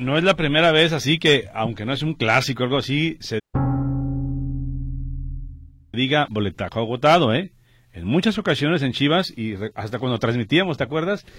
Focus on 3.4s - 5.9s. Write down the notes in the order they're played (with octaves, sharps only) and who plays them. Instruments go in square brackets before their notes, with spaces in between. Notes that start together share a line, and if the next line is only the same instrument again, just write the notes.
[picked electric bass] D#1 C3 C4 C#4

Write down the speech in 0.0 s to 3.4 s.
No es la primera vez así que, aunque no es un clásico, algo así, se